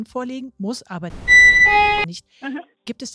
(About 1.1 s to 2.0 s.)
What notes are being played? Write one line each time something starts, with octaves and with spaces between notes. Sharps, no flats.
B6
G#4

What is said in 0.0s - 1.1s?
vorliegen, muss aber